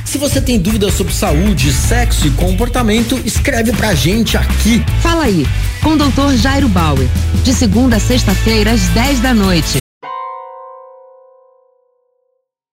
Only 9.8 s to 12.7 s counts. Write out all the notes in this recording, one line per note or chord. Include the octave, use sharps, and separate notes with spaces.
B4 C5 F#5 A#5 C6